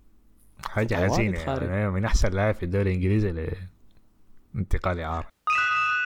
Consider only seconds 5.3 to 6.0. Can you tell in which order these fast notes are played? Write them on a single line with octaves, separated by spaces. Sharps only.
D#6 D#7 E7 B6 F#6